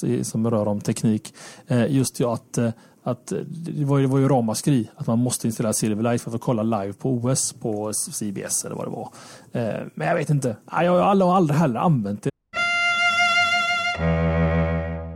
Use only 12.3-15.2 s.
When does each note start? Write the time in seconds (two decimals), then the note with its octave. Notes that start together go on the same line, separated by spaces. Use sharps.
12.54 F5
13.97 E2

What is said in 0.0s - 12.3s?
i, som rör om teknik. Eh, just ja, att, eh, att det, var, det var ju ramaskri att man måste installera Silverlight för att kolla live på OS på CBS eller vad det var. Eh, men jag vet inte. Jag har aldrig, aldrig heller använt det.